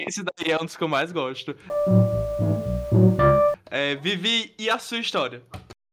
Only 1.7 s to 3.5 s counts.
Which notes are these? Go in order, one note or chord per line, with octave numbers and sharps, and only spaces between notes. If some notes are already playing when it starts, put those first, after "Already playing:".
Already playing: D5
A2 F#3
A1
G#2 E3 A3
B1
A2 F#3
C#2 D5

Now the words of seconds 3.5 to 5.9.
É, Vivi, e a sua história?